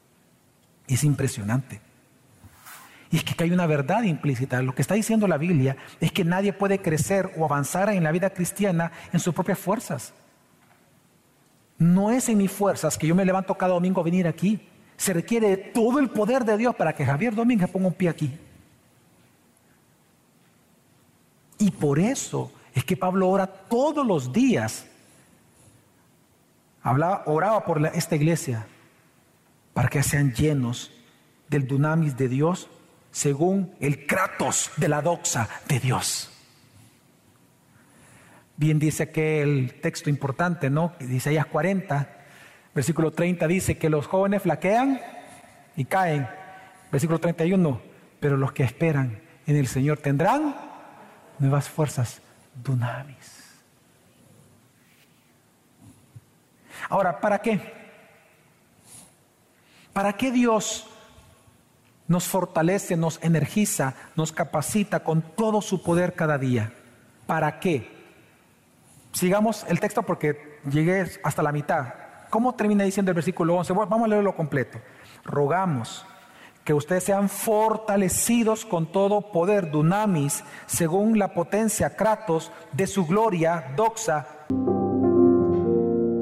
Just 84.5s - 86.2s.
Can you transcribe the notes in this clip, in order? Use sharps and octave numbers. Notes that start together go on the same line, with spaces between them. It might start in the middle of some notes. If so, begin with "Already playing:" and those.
Already playing: G2 C4 G4
G2 G4
C4
F4
C4
F2
A#3
A#3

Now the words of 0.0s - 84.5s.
Y es impresionante. Y es que hay una verdad implícita. Lo que está diciendo la Biblia es que nadie puede crecer o avanzar en la vida cristiana en sus propias fuerzas. No es en mis fuerzas que yo me levanto cada domingo a venir aquí. Se requiere todo el poder de Dios para que Javier Domínguez ponga un pie aquí. Y por eso es que Pablo ora todos los días. Hablaba, oraba por esta iglesia para que sean llenos del dunamis de Dios según el kratos de la doxa de Dios. Bien dice que el texto importante, ¿no? Isaías 40, versículo 30 dice que los jóvenes flaquean y caen. Versículo 31, pero los que esperan en el Señor tendrán nuevas fuerzas, dunamis. Ahora, ¿para qué? ¿Para qué Dios nos fortalece, nos energiza, nos capacita con todo su poder cada día? ¿Para qué? Sigamos el texto porque llegué hasta la mitad. ¿Cómo termina diciendo el versículo 11? Vamos a leerlo completo. Rogamos que ustedes sean fortalecidos con todo poder, dunamis, según la potencia, kratos, de su gloria, doxa,